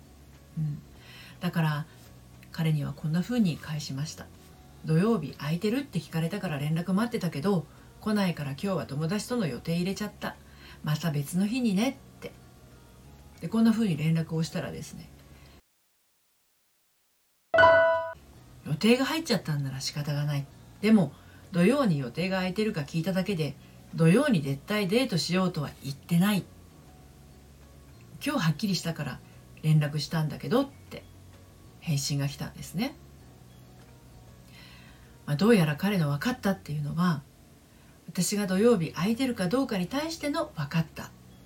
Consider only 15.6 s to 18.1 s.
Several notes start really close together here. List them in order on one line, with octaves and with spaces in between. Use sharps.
E5 F#6 B5